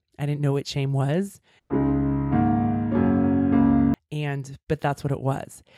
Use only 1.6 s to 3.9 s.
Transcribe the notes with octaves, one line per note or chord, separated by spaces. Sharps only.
C#2 C#3 G#3 D#4
G#2 D#3 A#3
F#2 C#3 A#3 C#4
C#2 C#3 A#3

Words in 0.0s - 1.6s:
I didn't know what shame was.